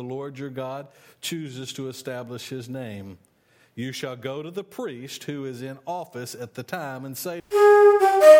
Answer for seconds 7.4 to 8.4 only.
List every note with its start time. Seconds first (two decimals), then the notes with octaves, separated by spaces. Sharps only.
7.53 G#4
8.00 G4
8.20 D#5